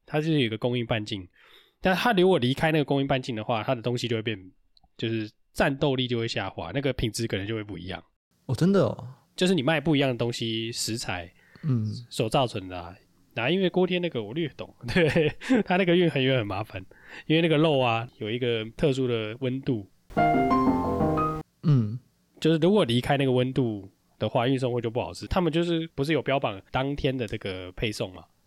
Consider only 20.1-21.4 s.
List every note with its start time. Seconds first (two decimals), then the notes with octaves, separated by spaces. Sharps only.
20.17 D#3 F5
20.34 C3 F5
20.50 C3 C6
20.66 F2
20.84 F1
21.00 D#3
21.17 D#6